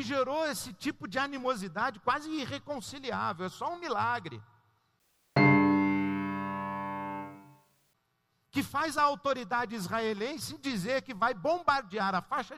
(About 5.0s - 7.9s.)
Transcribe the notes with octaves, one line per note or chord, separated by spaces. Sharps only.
G2 C#3 C7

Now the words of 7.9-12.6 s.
que faz a autoridade israelense dizer que vai bombardear a faixa